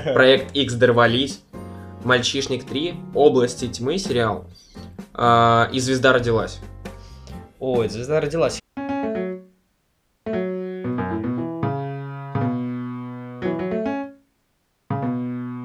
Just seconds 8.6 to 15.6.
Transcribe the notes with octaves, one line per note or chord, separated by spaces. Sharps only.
C#4
C#4
A3
F#3
A3
F#3
B2
F#2
A2
B2
E3
C#3
C#3
B2
F#3
E3
F#3
A3
C#4
C#3
B2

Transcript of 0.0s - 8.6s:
«Проект X Дорвались», «Мальчишник 3», «Области тьмы» сериал и «Звезда родилась». Ой, звезда родилась.